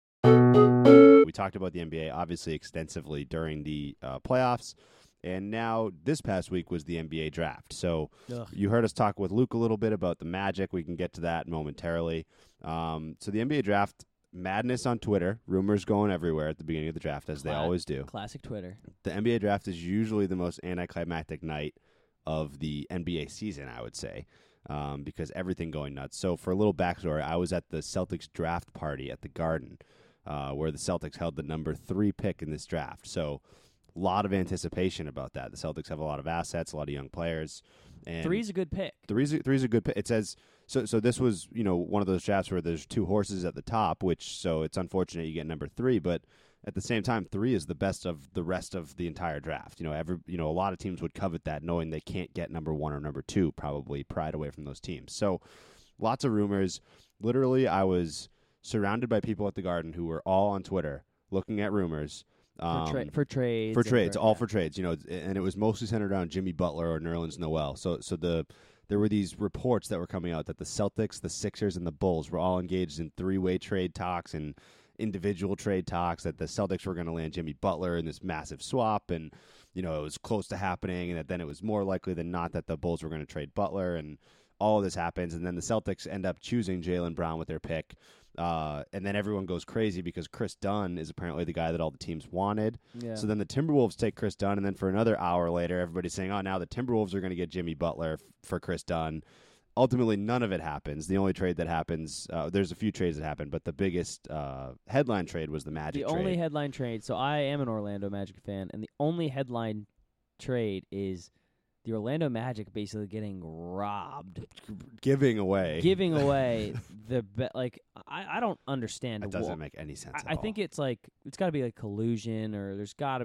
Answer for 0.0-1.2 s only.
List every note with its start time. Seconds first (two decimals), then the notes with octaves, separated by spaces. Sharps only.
0.24 B2 A4
0.54 B2 G#4
0.85 C#4 A4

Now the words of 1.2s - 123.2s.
We talked about the NBA obviously extensively during the uh, playoffs, and now this past week was the NBA draft. So Ugh. you heard us talk with Luke a little bit about the Magic. We can get to that momentarily. Um, so the NBA draft. Madness on Twitter, rumors going everywhere at the beginning of the draft, as they always do. Classic Twitter. the NBA draft is usually the most anticlimactic night of the NBA season, I would say, um, because everything going nuts. So, for a little backstory, I was at the Celtics draft party at the Garden, uh, where the Celtics held the number three pick in this draft. So, lot of anticipation about that. The Celtics have a lot of assets, a lot of young players, and Three's a good pick. Three's a, three's a good pick. It says so. So this was you know one of those drafts where there's two horses at the top, which so it's unfortunate you get number three, but at the same time, three is the best of the rest of the entire draft. You know, every you know a lot of teams would covet that, knowing they can't get number one or number two, probably pried away from those teams. So lots of rumors. Literally, I was surrounded by people at the Garden who were all on Twitter looking at rumors. Um, for, tra- for trades. for trades, all for trades. You know, and it was mostly centered around Jimmy Butler or Nerlens Noel. So, so the there were these reports that were coming out that the Celtics, the Sixers, and the Bulls were all engaged in three way trade talks and individual trade talks. That the Celtics were going to land Jimmy Butler in this massive swap, and you know it was close to happening, and that then it was more likely than not that the Bulls were going to trade Butler and. All of this happens, and then the Celtics end up choosing Jaylen Brown with their pick, uh, and then everyone goes crazy because Kris Dunn is apparently the guy that all the teams wanted. Yeah. So then the Timberwolves take Kris Dunn, and then for another hour later, everybody's saying, "Oh, now the Timberwolves are going to get Jimmy Butler f- for Kris Dunn." Ultimately, none of it happens. The only trade that happens, uh, there's a few trades that happen, but the biggest uh, headline trade was the Magic The trade. only headline trade. So I am an Orlando Magic fan, and the only headline trade is the Orlando Magic basically getting robbed, giving away. giving away the be- like. I, I don't understand. It doesn't wh- make any sense. I, I think it's like it's got to be like collusion, or there's got to